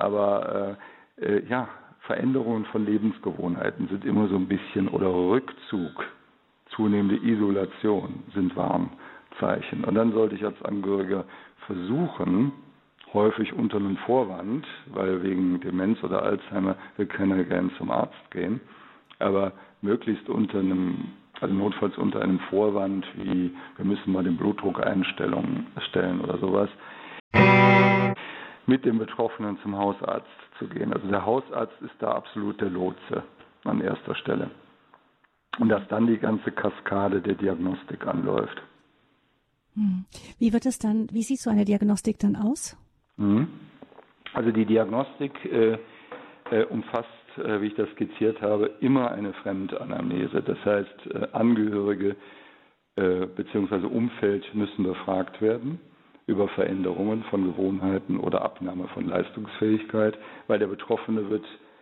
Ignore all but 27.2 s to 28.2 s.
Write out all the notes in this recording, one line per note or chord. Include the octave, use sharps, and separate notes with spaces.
B2 G3